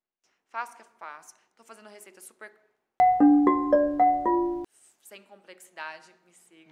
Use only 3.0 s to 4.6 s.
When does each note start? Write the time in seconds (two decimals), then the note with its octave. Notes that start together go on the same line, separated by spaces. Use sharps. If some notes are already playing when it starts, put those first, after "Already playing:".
Already playing: F#5
3.20 D4
3.47 F#4
3.73 D5
4.00 F#5
4.26 F4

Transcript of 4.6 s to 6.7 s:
sem complexidade, me siga.